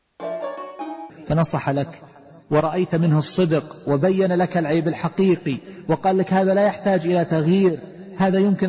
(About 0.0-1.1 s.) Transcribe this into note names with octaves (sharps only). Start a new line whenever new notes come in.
F3 A#4 D5 E5
C#5 D5 A#5
F#4
D#4 E4 G#5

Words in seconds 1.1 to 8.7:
فنصح لك. ورأيت منه الصدق وبين لك العيب الحقيقي وقال لك هذا لا يحتاج إلى تغيير هذا يمكن